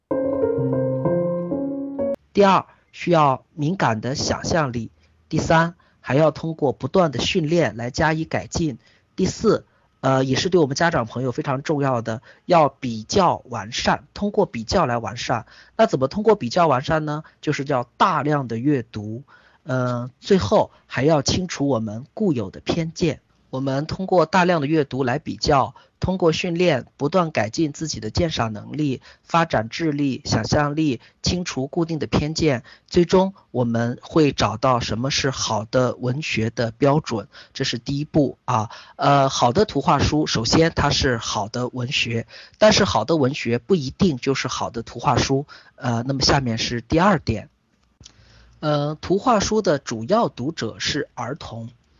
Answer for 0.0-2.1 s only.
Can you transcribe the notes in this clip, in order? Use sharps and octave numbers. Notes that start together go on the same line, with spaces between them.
C#4 C5
C#5
C5
A#4
C3
C5
F3 C5
C#4
A#3 C#5